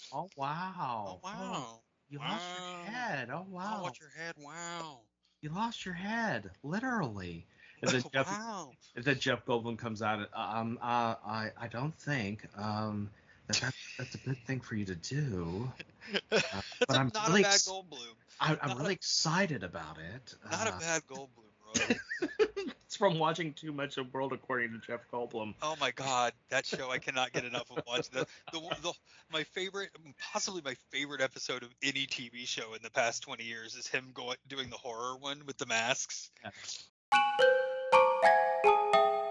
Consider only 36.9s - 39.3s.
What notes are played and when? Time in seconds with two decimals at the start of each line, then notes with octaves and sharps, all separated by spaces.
37.12 G#5 C#6 F#6 D7 E7 F#7
37.39 B4 C5 G6
37.92 C5 A5 A#5 C#6 D6 D7
38.23 E5 F#5 G#5 G#6 A#6
38.64 G#4 G#5 A5 D#6
38.93 E5 G5 D#6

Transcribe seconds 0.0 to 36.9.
Oh wow! Oh wow. you lost your head. Oh, oh wow! Oh, watch your head. Wow. You lost your head, literally. And then Jeff, wow. and then Jeff Goldblum comes out. and, Um, uh, I I don't think um that that's, that's a good thing for you to do. That's but I'm not really a bad ex- Goldblum. I, Not I'm a- really excited about it. Not Uh, a bad Goldblum, Roy. it's from watching too much of World According to Jeff Goldblum. Oh my god, that show I cannot get enough of watching. The, the, the my favorite, possibly my favorite episode of any TV show in the past 20 years is him going doing the horror one with the masks. Yeah.